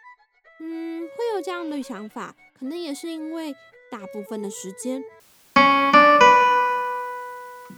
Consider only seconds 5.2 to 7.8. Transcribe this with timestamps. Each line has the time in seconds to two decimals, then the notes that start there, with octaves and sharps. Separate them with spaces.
5.56 C#4
5.94 D4
6.21 B4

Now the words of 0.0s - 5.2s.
嗯，会有这样的想法，可能也是因为大部分的时间